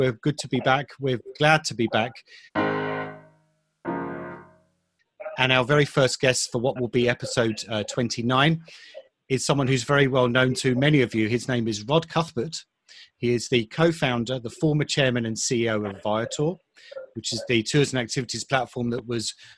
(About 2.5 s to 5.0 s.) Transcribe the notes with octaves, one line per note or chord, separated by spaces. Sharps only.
G#1 G#2 D#3 G#3 C4
G#1 F#2 C#3 F3 A#3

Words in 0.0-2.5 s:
We're good to be back. We're glad to be back.